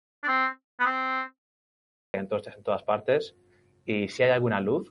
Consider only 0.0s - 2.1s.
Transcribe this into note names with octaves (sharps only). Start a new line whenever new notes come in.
D4
C4
B3
C4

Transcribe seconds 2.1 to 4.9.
hay antorchas en todas partes. Y si hay alguna luz,